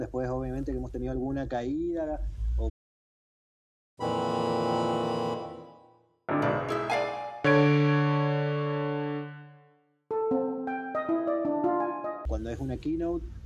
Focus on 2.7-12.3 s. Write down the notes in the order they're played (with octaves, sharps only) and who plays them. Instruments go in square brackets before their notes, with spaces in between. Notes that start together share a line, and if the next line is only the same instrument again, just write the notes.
[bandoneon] F2 A#2 D#3 E3 B5
[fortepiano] G#1 D3
[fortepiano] B1 G#2 [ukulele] D5
[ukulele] E4 G#4 E5
D5 F5 G#5
[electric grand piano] D3 C#5 G#6 D7
[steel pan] A4
C4
G5
D#5
E4
D5
D4
F4
G#5
D#5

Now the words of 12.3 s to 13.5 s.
cuando es una keynote,